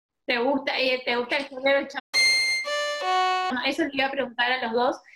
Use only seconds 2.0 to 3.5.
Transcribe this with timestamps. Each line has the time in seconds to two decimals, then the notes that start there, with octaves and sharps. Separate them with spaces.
2.14 C7
2.66 D5
3.04 F#4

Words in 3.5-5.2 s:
Eso le iba a preguntar a los dos.